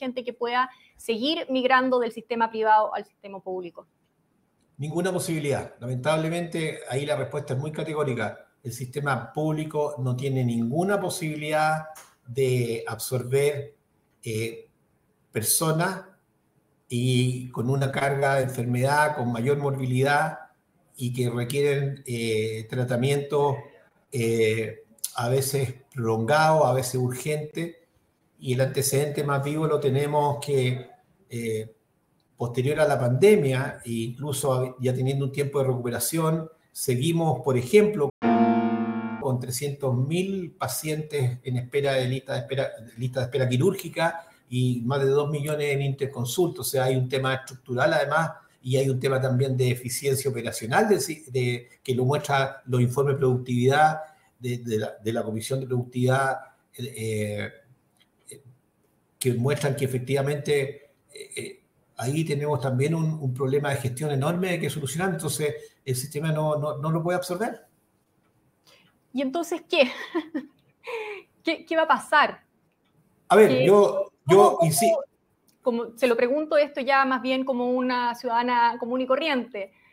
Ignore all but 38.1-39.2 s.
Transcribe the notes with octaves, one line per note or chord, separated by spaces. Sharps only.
A2 A#3 F4